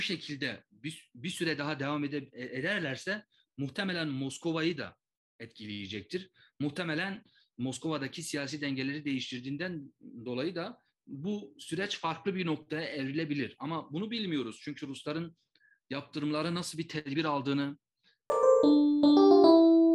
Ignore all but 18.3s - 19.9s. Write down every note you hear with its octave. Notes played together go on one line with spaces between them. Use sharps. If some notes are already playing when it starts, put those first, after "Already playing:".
Already playing: A4 A#4 C5 D5
C5
D4
D4
G4
F4
E4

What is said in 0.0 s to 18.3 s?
şekilde bir, bir süre daha devam ede, ederlerse muhtemelen Moskova'yı da etkileyecektir. Muhtemelen Moskova'daki siyasi dengeleri değiştirdiğinden dolayı da bu süreç farklı bir noktaya evrilebilir. Ama bunu bilmiyoruz. Çünkü Rusların yaptırımlara nasıl bir tedbir aldığını,